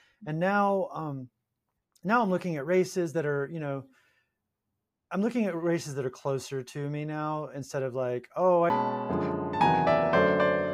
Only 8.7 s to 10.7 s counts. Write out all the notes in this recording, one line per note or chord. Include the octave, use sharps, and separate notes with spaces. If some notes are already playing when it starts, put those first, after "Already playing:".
Already playing: B2 G#3 C#4 A5 B5
F#2 D3 F3 G#3
A5
E2 C3 D#3 F#3 B3 G#5 A#5
D5 E5
F#2 D3 F#3 A3 C5 D5
C5 D5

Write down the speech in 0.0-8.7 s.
And now, um, now I'm looking at races that are, you know, I'm looking at races that are closer to me now instead of like, oh, I